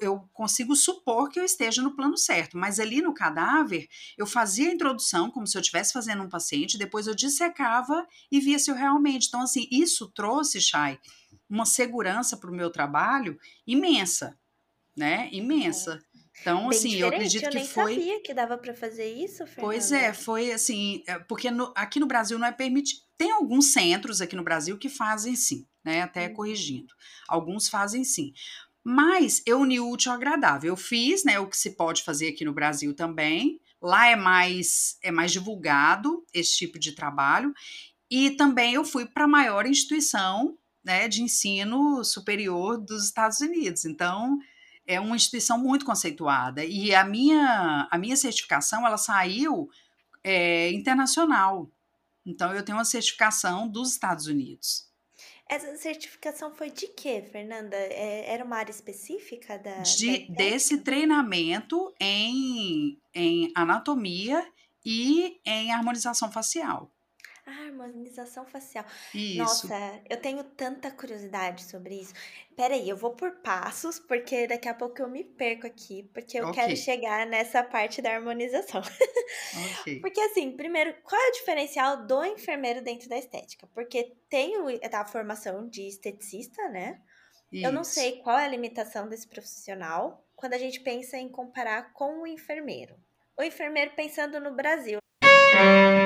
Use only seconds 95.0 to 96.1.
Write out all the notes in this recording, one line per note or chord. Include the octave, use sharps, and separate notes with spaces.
C#5
G3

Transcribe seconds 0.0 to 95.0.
eu consigo supor que eu esteja no plano certo, mas ali no cadáver, eu fazia a introdução como se eu estivesse fazendo um paciente, depois eu dissecava e via se eu realmente. Então, assim, isso trouxe, Chay, uma segurança para o meu trabalho imensa né? Imensa. Então, Bem assim, diferente. eu acredito eu que nem foi. sabia que dava para fazer isso, Fernanda. Pois é, foi assim, é, porque no, aqui no Brasil não é permitido. Tem alguns centros aqui no Brasil que fazem sim, né? Até hum. corrigindo. Alguns fazem sim. Mas eu uni o útil ao agradável. Eu fiz, né, o que se pode fazer aqui no Brasil também. Lá é mais é mais divulgado esse tipo de trabalho. E também eu fui para a maior instituição né, de ensino superior dos Estados Unidos. Então, é uma instituição muito conceituada e a minha, a minha certificação ela saiu é, internacional. Então eu tenho uma certificação dos Estados Unidos. Essa certificação foi de quê, Fernanda? É, era uma área específica da, de, da desse treinamento em, em anatomia e em harmonização facial. Ah, harmonização facial. Isso. Nossa, eu tenho tanta curiosidade sobre isso. Peraí, eu vou por passos, porque daqui a pouco eu me perco aqui, porque eu okay. quero chegar nessa parte da harmonização. Okay. porque assim, primeiro, qual é o diferencial do enfermeiro dentro da estética? Porque tem a formação de esteticista, né? Isso. Eu não sei qual é a limitação desse profissional quando a gente pensa em comparar com o enfermeiro o enfermeiro pensando no Brasil